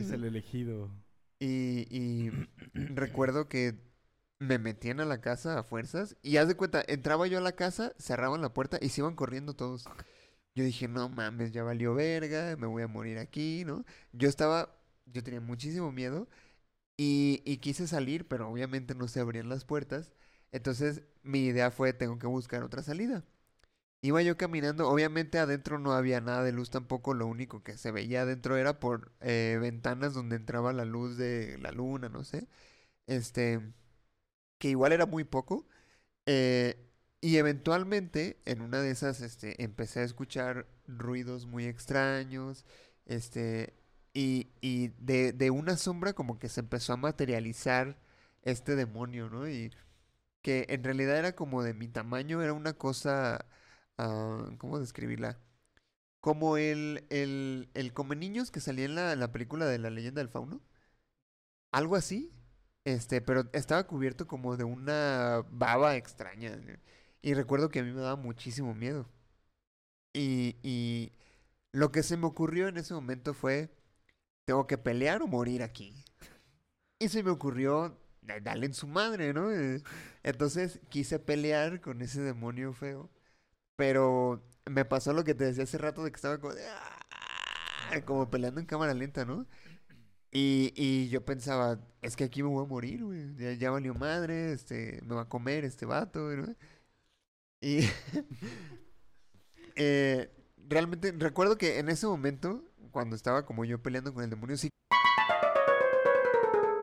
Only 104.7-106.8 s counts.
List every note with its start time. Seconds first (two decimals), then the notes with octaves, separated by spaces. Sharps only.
104.92 B5 C#6
105.05 B5 C#6
105.18 A5 B5
105.29 D#5 F5
105.43 D5 E5
105.55 C#5 D#5
105.68 B4 C#5
105.81 C5
105.93 C5
106.05 B4 C#5
106.15 C5
106.25 B4
106.34 A#4
106.43 A4
106.54 G#4
106.63 A4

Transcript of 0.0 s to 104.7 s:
Es el elegido. Y, y recuerdo que me metían a la casa a fuerzas y haz de cuenta, entraba yo a la casa, cerraban la puerta y se iban corriendo todos. Yo dije, no mames, ya valió verga, me voy a morir aquí, ¿no? Yo estaba, yo tenía muchísimo miedo y, quise salir, pero obviamente no se abrían las puertas. Entonces mi idea fue, tengo que buscar otra salida. Iba yo caminando, obviamente adentro no había nada de luz tampoco, lo único que se veía adentro era por eh, ventanas donde entraba la luz de la luna, no sé. Este, que igual era muy poco. Eh, y eventualmente, en una de esas, este, empecé a escuchar ruidos muy extraños, este, y, y de, de una sombra como que se empezó a materializar este demonio, ¿no? Y que en realidad era como de mi tamaño, era una cosa, ah, ¿cómo describirla? Como el, el, el come niños que salía en la, la película de la leyenda del fauno. Algo así. Este, pero estaba cubierto como de una baba extraña. Y recuerdo que a mí me daba muchísimo miedo. Y, y lo que se me ocurrió en ese momento fue, tengo que pelear o morir aquí. Y se me ocurrió "Da- darle en su madre, ¿no? Eh, Entonces quise pelear con ese demonio feo. Pero me pasó lo que te decía hace rato de que estaba como, "Ah", peleando en cámara lenta, ¿no? Y, y yo pensaba, es que aquí me voy a morir, güey. Ya, valió madre, este, me va a comer este vato, ¿no? Y eh, realmente recuerdo que en ese momento, cuando estaba como yo peleando con el demonio, sí